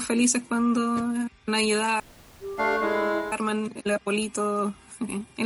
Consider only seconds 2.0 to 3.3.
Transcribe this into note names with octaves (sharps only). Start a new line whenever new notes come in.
G4
A3 D4 F5
G#3 E4